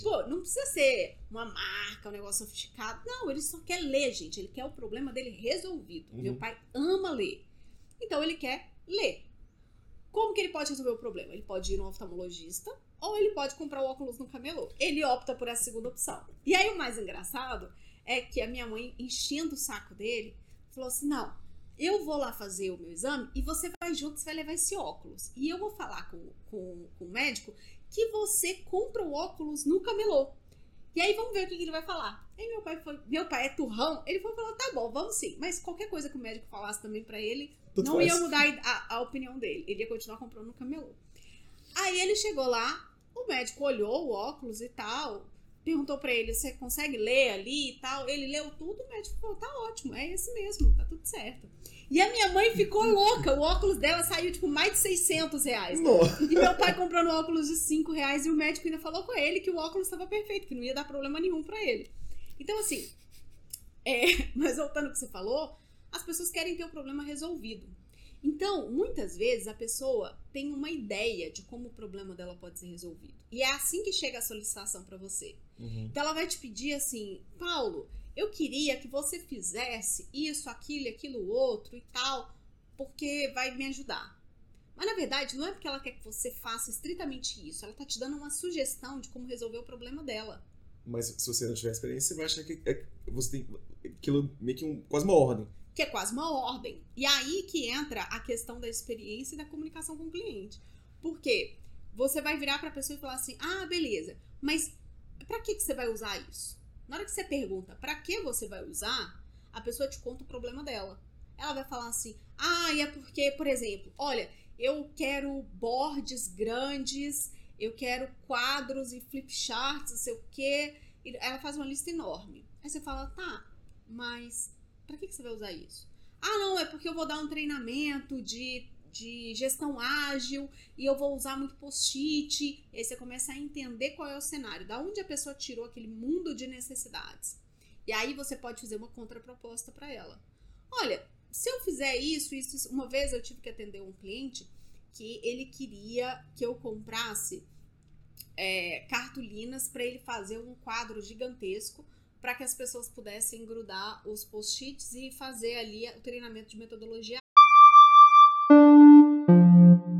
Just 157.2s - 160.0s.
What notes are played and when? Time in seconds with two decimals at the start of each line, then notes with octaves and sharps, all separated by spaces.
157.37 D6
158.50 D4
159.28 F3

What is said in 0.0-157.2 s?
Tipo, não precisa ser uma marca, um negócio sofisticado. Não, ele só quer ler, gente. Ele quer o problema dele resolvido. Uhum. Meu pai ama ler. Então ele quer ler. Como que ele pode resolver o problema? Ele pode ir no oftalmologista ou ele pode comprar o óculos no camelô. Ele opta por essa segunda opção. E aí o mais engraçado é que a minha mãe, enchendo o saco dele, falou assim: não, eu vou lá fazer o meu exame e você vai junto, você vai levar esse óculos. E eu vou falar com, com, com o médico que você compra o óculos no camelô. E aí vamos ver o que, que ele vai falar. Aí meu pai foi, meu pai é turrão, ele foi falar, tá bom, vamos sim. Mas qualquer coisa que o médico falasse também pra ele, Tanto não faz. ia mudar a, a opinião dele. Ele ia continuar comprando no camelô. Aí ele chegou lá, o médico olhou o óculos e tal, perguntou pra ele, você consegue ler ali e tal? Ele leu tudo, o médico falou, tá ótimo, é esse mesmo, tá tudo certo. E a minha mãe ficou louca, o óculos dela saiu tipo mais de 600 reais. Nossa. E meu pai comprando óculos de 5 reais e o médico ainda falou com ele que o óculos estava perfeito, que não ia dar problema nenhum pra ele. Então, assim, é, mas voltando ao que você falou, as pessoas querem ter o problema resolvido. Então, muitas vezes a pessoa tem uma ideia de como o problema dela pode ser resolvido. E é assim que chega a solicitação pra você. Uhum. Então ela vai te pedir assim, Paulo, eu queria que você fizesse isso, aquilo e aquilo outro e tal, porque vai me ajudar. Mas na verdade, não é porque ela quer que você faça estritamente isso, ela tá te dando uma sugestão de como resolver o problema dela. Mas se você não tiver experiência, você vai achar que é- você tem aquilo meio que um, quase uma ordem. Que é quase uma ordem. E aí que entra a questão da experiência e da comunicação com o cliente. Porque você vai virar pra pessoa e falar assim: "Ah, beleza. Mas pra que que você vai usar isso?" Na hora que você pergunta pra que você vai usar, a pessoa te conta o problema dela. Ela vai falar assim: "Ah, e é porque, por exemplo, olha, eu quero bordes grandes, eu quero quadros e flip charts, não sei o quê." Ela faz uma lista enorme. Aí você fala: "Tá, mas Pra que, que você vai usar isso? Ah, não, é porque eu vou dar um treinamento de, de gestão ágil e eu vou usar muito post-it. Aí você começa a entender qual é o cenário, da onde a pessoa tirou aquele mundo de necessidades. E aí você pode fazer uma contraproposta para ela. Olha, se eu fizer isso, isso, isso. Uma vez eu tive que atender um cliente que ele queria que eu comprasse é, cartolinas para ele fazer um quadro gigantesco para que as pessoas pudessem grudar os post-its e fazer ali o treinamento de metodologia